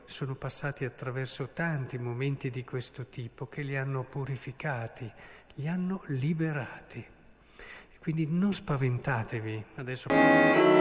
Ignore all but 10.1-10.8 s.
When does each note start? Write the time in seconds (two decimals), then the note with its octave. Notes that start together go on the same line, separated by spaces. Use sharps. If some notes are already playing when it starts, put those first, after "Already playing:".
Already playing: E2 D#3 G#3 C#4
10.52 D#3 F#3 A3 E4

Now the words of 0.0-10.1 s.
sono passati attraverso tanti momenti di questo tipo che li hanno purificati, li hanno liberati. Quindi non spaventatevi, adesso